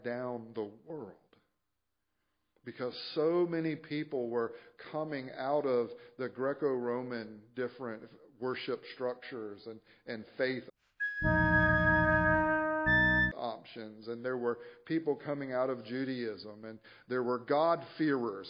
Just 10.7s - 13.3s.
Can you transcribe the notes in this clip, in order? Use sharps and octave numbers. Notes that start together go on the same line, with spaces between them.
G#6
E1 A#1 D#4
B1 A6